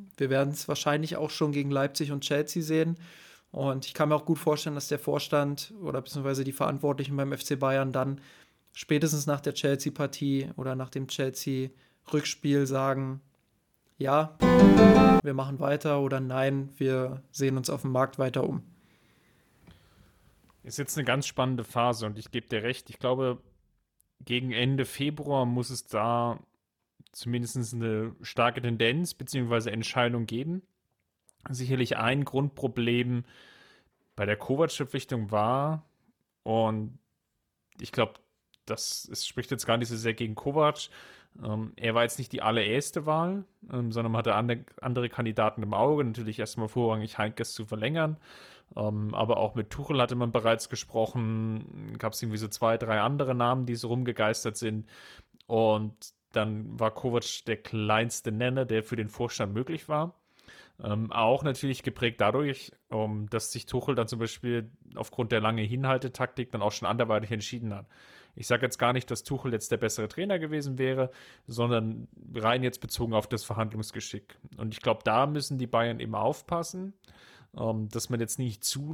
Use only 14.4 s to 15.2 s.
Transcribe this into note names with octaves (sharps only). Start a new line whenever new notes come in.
F3 B3
G2 G3
F3 A3
F3 C4